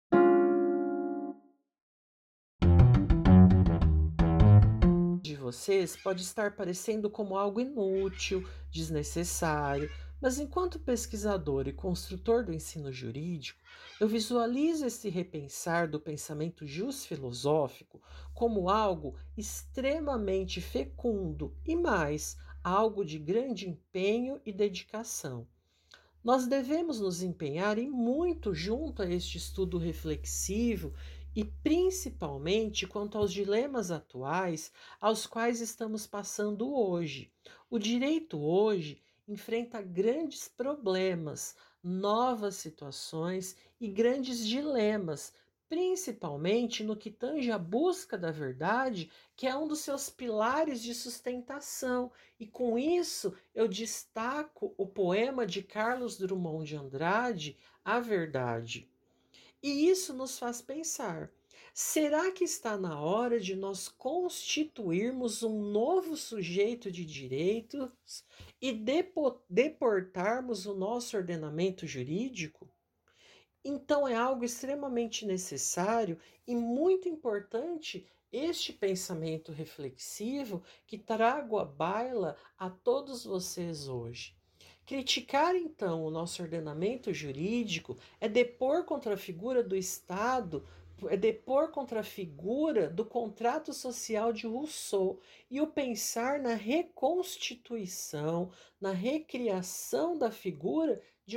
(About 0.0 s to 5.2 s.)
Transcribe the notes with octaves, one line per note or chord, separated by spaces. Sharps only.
G#3 C#4 D4 F4
F2
B2
G2
E3
F#2
F#2
E2
D#2
E2
G#2
A2
F3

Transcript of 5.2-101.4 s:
de vocês pode estar parecendo como algo inútil, desnecessário, mas enquanto pesquisador e construtor do ensino jurídico, eu visualizo esse repensar do pensamento filosófico como algo extremamente fecundo e mais, algo de grande empenho e dedicação. Nós devemos nos empenhar e muito junto a este estudo reflexivo e principalmente quanto aos dilemas atuais aos quais estamos passando hoje. O direito hoje enfrenta grandes problemas, novas situações e grandes dilemas, principalmente no que tange a busca da verdade, que é um dos seus pilares de sustentação. E com isso eu destaco o poema de Carlos Drummond de Andrade, A Verdade. E isso nos faz pensar Será que está na hora de nós constituirmos um novo sujeito de direitos e deportarmos o nosso ordenamento jurídico? Então é algo extremamente necessário e muito importante este pensamento reflexivo que trago à baila a todos vocês hoje. Criticar então o nosso ordenamento jurídico é depor contra a figura do Estado é depor contra a figura do contrato social de Rousseau e o pensar na reconstituição, na recriação da figura de